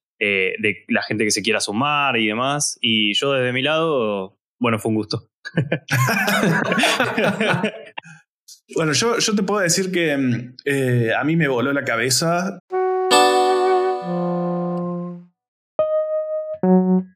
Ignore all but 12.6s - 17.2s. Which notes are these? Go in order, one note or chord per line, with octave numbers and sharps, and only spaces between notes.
F#4
B3 D4 A5
F3
D#5
F#3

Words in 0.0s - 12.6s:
eh, de la gente que se quiera sumar y demás. Y yo desde mi lado, bueno, fue un gusto. Bueno, yo, yo te puedo decir que mm, eh, a mí me voló la cabeza.